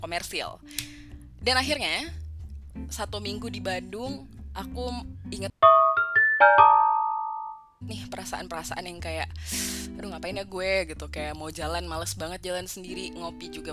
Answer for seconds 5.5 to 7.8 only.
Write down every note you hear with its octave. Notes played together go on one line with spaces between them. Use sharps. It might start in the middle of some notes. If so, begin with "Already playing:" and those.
E5 C#6 D#6
F6
A6
D5 G#5 A#5 F6 G6
A5 A#5 D6 D#6